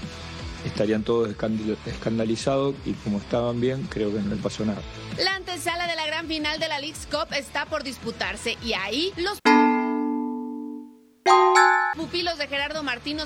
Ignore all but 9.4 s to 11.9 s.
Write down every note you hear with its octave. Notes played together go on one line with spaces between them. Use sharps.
B3 D4 A4 A5 B5 C7
F#4 F5 G5 A5 C6 D#6
G#5 A5 E6 F#6 G#6 A6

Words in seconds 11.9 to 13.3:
pupilos de Gerardo Martino